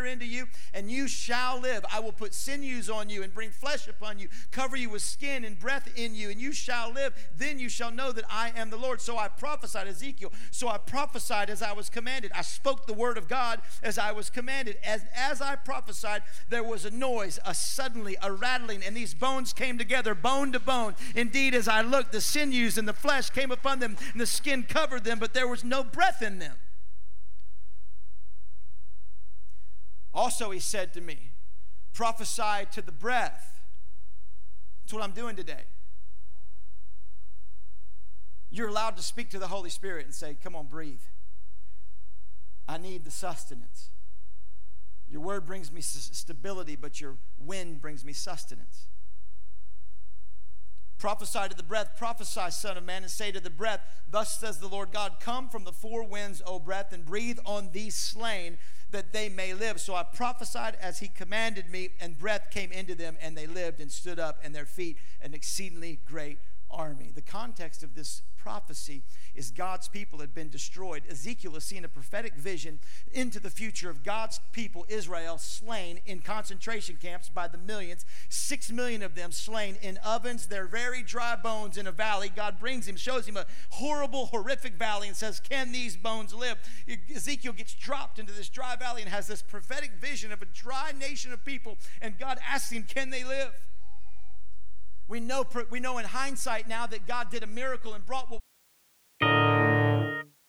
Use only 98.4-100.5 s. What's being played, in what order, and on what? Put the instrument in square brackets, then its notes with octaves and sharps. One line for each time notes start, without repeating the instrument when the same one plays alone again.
[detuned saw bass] A2 [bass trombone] D3 [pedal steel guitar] A#4 D#5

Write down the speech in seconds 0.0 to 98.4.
into you, and you shall live. I will put sinews on you and bring flesh upon you, cover you with skin and breath in you, and you shall live. Then you shall know that I am the Lord. So I prophesied, Ezekiel. So I prophesied as I was commanded. I spoke the word of God as I was commanded. As, as prophesied, there was a noise, a suddenly, a rattling, and these bones came together, bone to bone. Indeed, as I looked, the sinews and the flesh came upon them, and the skin covered them, but there was no breath in them. Also, he said to me, prophesy to the breath. That's what I'm doing today. You're allowed to speak to the Holy Spirit and say, Come on, breathe. I need the sustenance. Your word brings me stability, but your wind brings me sustenance. Prophesy to the breath, prophesy, Son of Man, and say to the breath, Thus says the Lord God, Come from the four winds, O breath, and breathe on these slain, that they may live. So I prophesied as he commanded me, and breath came into them, and they lived and stood up, and their feet an exceedingly great army. The context of this prophecy is God's people had been destroyed. Ezekiel is seeing a prophetic vision into the future of God's people, Israel, slain in concentration camps by the millions. Six million of them slain in ovens, their very dry bones in a valley. God brings him, shows him a horrible, horrific valley, and says, Can these bones live? Ezekiel gets dropped into this dry valley and has this prophetic vision of a dry nation of people, and God asks him, Can they live? We know, we know in hindsight now that God did a miracle and brought what